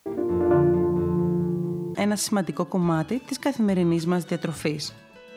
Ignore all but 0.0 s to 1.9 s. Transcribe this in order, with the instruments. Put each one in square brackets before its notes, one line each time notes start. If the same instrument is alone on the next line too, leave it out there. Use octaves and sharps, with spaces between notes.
[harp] A#3 [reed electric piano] E4 G4
[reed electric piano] D4 F4
[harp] F2
[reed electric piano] D4 F4
[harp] D3 [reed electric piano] D4 F4
[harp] F3
F2
F2
E3
A3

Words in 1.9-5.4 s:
ένα σημαντικό κομμάτι της καθημερινής μας διατροφής.